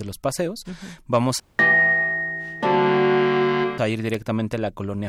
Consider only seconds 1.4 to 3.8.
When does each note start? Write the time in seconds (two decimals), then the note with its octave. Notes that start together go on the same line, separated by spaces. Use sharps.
1.59 E3 G4 A#6
2.63 D3 G3 A#3 C4 D4 F#4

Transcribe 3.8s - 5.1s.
a ir directamente a la colonia